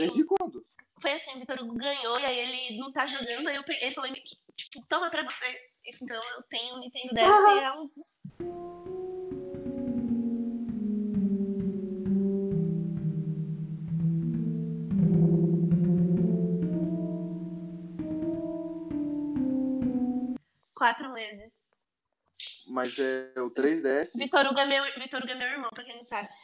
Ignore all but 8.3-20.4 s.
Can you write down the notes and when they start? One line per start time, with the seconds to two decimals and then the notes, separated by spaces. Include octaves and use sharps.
8.40 F4
8.86 F#4
9.31 C#4
9.55 C#4
9.66 B3
9.78 B3
9.88 A#3
9.98 A3
10.08 A#3
10.69 G#3
11.14 G3
11.60 F#3
12.06 G3
12.51 E3
12.97 D#3
13.88 E3
14.00 E3
14.22 A#3
14.34 A3
14.91 G3
14.99 E3
15.03 F3
15.14 E3
15.71 F3
15.84 F#3
15.98 F3
16.17 A3
16.62 D#4
16.73 E4
16.83 D#4
17.99 D#4
18.11 D#4
18.22 E4
18.34 D#4
18.91 D4
19.36 C4
19.82 B3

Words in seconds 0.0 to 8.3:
Desde quando? Foi assim, o Vitor Hugo ganhou e aí ele não tá jogando. Aí eu peguei, ele falou, tipo, toma pra você. Então eu tenho um Nintendo DS há uns